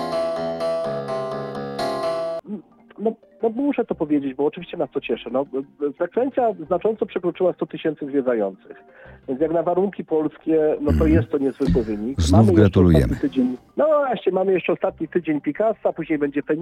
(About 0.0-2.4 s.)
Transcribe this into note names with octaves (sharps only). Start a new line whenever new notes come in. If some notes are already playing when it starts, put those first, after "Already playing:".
Already playing: E2 C#4 F4
E3
E2
E3
C#2
C3
C#2
C#2
C3 C#4 F4
E3